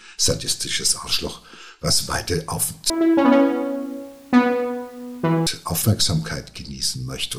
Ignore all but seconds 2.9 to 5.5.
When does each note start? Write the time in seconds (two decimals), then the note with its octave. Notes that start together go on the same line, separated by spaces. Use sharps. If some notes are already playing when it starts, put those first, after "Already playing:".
Already playing: E4
3.01 E4
3.17 C#4
3.24 B3
3.31 C#4
4.33 B3
5.23 E3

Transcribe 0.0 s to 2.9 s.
sadistisches Arschloch, was weite Auf